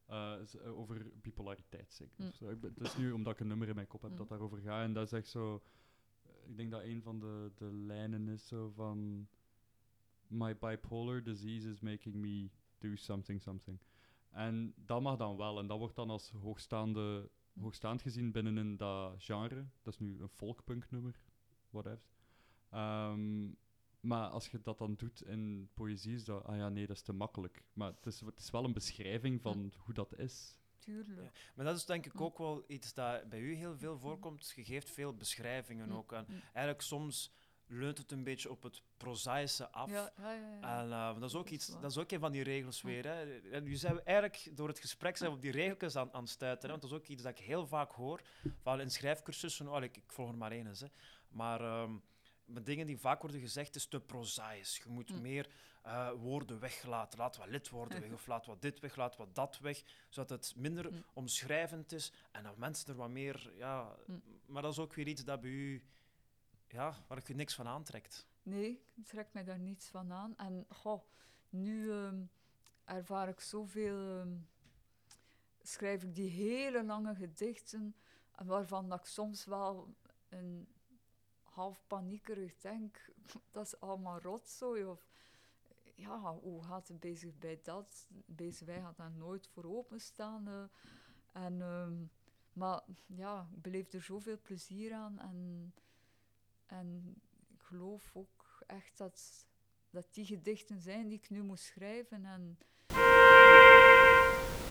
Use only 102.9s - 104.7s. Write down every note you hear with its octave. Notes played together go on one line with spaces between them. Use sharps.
A#4 C5